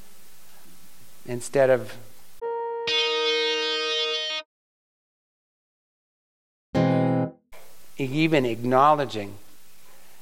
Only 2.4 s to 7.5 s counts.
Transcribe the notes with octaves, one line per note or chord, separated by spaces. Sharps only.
A#4
D#4
B2 E3 G#3 C4